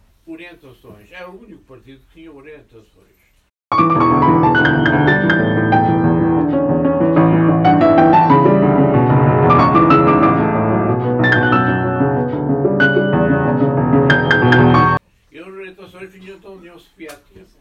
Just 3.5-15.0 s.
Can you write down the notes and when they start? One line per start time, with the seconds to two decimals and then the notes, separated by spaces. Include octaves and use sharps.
3.72 C#6
3.78 E3 D6
3.90 D6
3.95 E1
4.00 C#6
4.10 D2
4.22 B5
4.27 E3
4.43 E1 A5
4.55 D2 F#6
4.65 G6
4.76 E1
4.86 G6
4.92 D2
5.07 G3 A6
5.23 E3
5.30 G6
5.39 A2
5.56 A2
5.71 E1 G5
5.88 E3
6.04 E2
6.21 E3
6.36 D3
6.53 C#4
6.69 E2
6.85 C#4
7.00 E3
7.16 A1
7.33 E3
7.48 A1
7.65 G2 F#5
7.81 E3 E5
7.98 E3 G5
8.13 E3 A5
8.30 C#3 B5
8.45 G3
8.62 D2
8.78 C#3
8.94 B2
9.10 F#1
9.26 F#1
9.42 E2
9.50 D6
9.58 C#2 C#6
9.74 E3 D6
9.90 C#3 E6
10.07 C#2 D6
10.22 A1 D6
10.39 A3
10.55 A2
10.71 F#3
10.88 B2
11.03 B3
11.19 B1 A6
11.32 B2 G6
11.43 F#6
11.52 F#2 E6
11.68 F#2
11.84 F#3
12.00 C#3
12.16 B3
12.33 D2
12.49 C#3
12.65 G3
12.80 C#3 F#6
12.96 G3
13.13 E2
13.29 C#3
13.44 E1
13.61 C#3
13.77 E1
13.93 C#3
14.09 E1 G6
14.26 E1 G6
14.42 B2
14.52 G6
14.58 E2
14.74 C#6